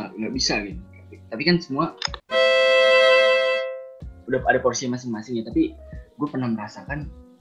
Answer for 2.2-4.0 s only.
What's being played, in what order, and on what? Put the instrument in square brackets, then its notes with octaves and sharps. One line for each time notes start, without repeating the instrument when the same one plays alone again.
[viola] C5 E5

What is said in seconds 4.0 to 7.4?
udah ada porsi masing-masing ya tapi gue pernah merasakan